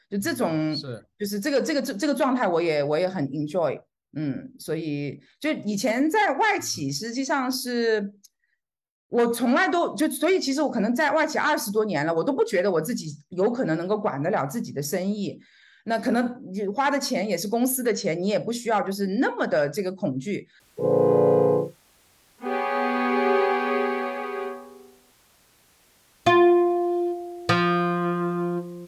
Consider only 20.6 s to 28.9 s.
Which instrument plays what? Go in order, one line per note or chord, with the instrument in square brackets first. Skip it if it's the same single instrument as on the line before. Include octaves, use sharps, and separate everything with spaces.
[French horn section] A#2 D3 F3 G#4 B4 C5
[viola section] B3 G4 G#4 C#5
[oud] F4
F3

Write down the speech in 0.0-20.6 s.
就这种是就是这个这个这这个状态，我也我也很 enjoy。嗯，所以就以前在外企，实际上是，我从来都就，所以其实我可能在外企二十多年了，我都不觉得我自己有可能能够管得了自己的生意。那可能你花的钱也是公司的钱，你也不需要就是那么的这个恐惧。